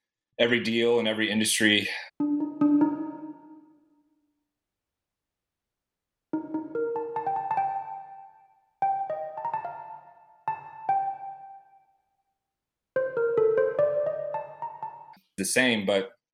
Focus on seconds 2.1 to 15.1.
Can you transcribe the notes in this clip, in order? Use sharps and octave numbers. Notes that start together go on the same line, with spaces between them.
D4
D#4
D4
D#4
D#4
D#4
A#4
A5
A5
G5
A5
A5
G5
G5
D#5
A5
A#5
A5
F5
A5
G5
C5
A#4
A4
C5
D5
D#5
A5
A#5
A5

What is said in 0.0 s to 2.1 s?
every deal and every industry is